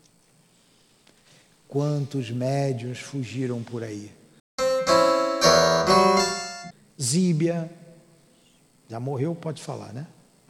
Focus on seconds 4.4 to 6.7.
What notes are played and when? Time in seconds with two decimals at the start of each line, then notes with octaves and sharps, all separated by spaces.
4.59 C4
4.87 C4 C#4 E4
5.42 E2 E3 A#4 C#5 D5 G5
5.87 F#3 G3 F#4
6.17 F5 A5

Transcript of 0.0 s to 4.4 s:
Quantos médios fugiram por aí?